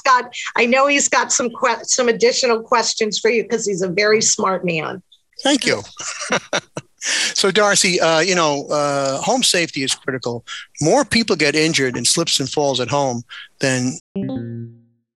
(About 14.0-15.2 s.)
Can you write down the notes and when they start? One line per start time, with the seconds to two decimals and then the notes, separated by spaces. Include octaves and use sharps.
14.16 G3
14.22 C3
14.29 C4
14.36 A#2